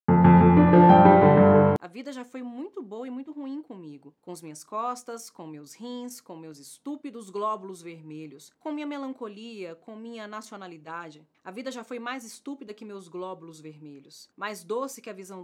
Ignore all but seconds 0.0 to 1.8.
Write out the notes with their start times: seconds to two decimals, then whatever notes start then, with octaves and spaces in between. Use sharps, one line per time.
0.08 F2
0.24 F2
0.41 F2
0.57 D4
0.73 F3
0.89 G2 G5
1.05 G3
1.21 D3
1.37 G2
1.54 D3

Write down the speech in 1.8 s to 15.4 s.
A vida já foi muito boa e muito ruim comigo, com as minhas costas, com meus rins, com meus estúpidos glóbulos vermelhos, com minha melancolia, com minha nacionalidade. A vida já foi mais estúpida que meus glóbulos vermelhos, mais doce que a visão